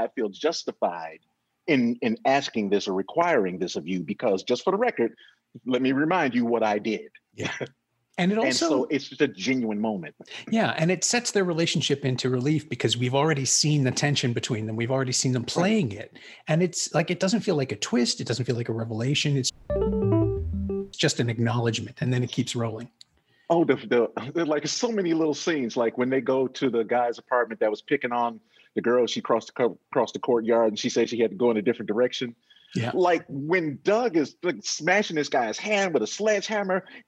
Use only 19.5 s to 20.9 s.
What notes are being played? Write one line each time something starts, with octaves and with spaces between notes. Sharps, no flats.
B1 D5
G4
A4
G3
A4
A2 G4
E4
B1 G4
E2
G3
G4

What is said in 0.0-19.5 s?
I feel justified in in asking this or requiring this of you. Because just for the record, let me remind you what I did. Yeah. And it also and so it's just a genuine moment. Yeah, and it sets their relationship into relief because we've already seen the tension between them. We've already seen them playing it. And it's like it doesn't feel like a twist, it doesn't feel like a revelation, it's